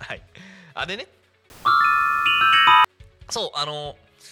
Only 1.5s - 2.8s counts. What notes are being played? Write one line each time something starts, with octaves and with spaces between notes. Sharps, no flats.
C#6 D6 E6 F6
A6 D#7
D#7 F7 F#7
E6 G6
G#6 A#6 C#7 E7 F#7
A5 B5 D#6 D#7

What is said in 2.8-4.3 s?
そうあの